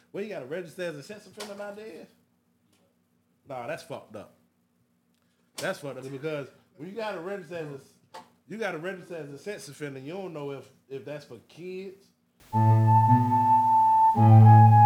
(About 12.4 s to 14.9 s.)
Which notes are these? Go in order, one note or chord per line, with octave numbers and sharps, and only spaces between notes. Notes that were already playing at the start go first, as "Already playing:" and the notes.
A2 A5
B2 A5
A5
A5
A2 G#5
G5
G#5
G#5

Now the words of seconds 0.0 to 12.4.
Well, you got to register as a sex offender nowadays. Nah, that's fucked up. That's fucked up because when you got to register as a, you got to register as a sex offender. You don't know if if that's for kids.